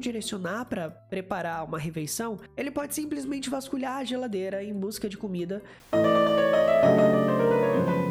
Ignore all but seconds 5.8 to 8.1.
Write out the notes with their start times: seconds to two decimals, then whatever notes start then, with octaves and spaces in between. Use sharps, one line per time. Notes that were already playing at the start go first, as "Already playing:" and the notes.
5.92 A2 E3 A3 D#5
6.04 D5
6.15 D5
6.26 D5
6.38 C#5
6.53 D#5
6.67 E5
6.82 C#3 F#3 A3 D4 G4 D#5
6.98 D#5
7.13 D5
7.28 C5
7.39 A#4
7.51 B4
7.63 C#5
7.73 F#2 C#3 F3 G#3 B3 C5
7.88 B4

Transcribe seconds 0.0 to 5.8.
direcionar para preparar uma refeição, ele pode simplesmente vasculhar a geladeira em busca de comida